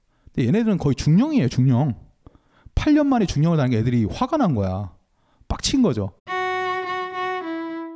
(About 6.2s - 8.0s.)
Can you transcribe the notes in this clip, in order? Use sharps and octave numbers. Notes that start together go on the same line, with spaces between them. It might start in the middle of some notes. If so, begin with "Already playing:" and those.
F#4
F#4
F#4
E4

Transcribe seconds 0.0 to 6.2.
근데 얘네들은 거의 중령이에요, 중령. 8년 만에 중령을 다는 게 애들이 화가 난 거야. 빡친 거죠.